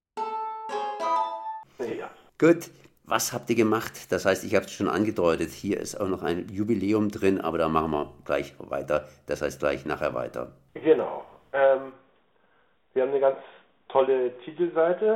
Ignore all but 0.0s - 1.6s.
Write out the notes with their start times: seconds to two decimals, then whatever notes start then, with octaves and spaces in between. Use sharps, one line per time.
0.17 A4
0.69 G#4 C5 C#5
1.00 E4 C5 B5 D#6
1.16 A5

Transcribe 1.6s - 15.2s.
Ja. Gut, was habt ihr gemacht? Das heißt, ich habe es schon angedeutet, hier ist auch noch ein Jubiläum drin, aber da machen wir gleich weiter. Das heißt gleich nachher weiter. Genau. Ähm, wir haben eine ganz tolle Titelseite.